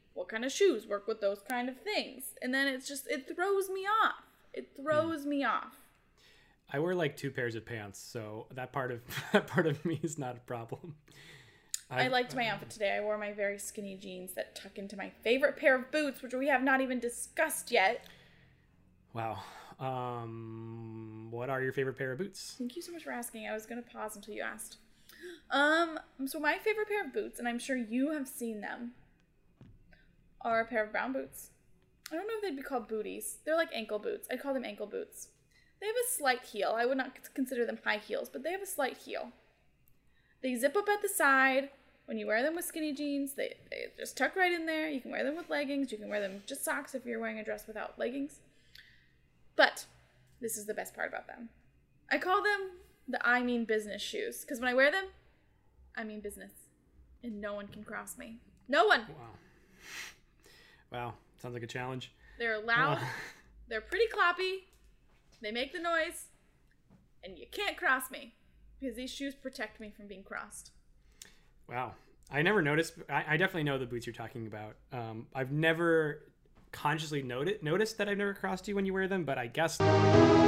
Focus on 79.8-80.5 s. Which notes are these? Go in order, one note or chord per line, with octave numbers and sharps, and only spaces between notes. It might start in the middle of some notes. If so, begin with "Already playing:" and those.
Already playing: G#2 D#3 D#4 G4
E2 B2 E4 G#4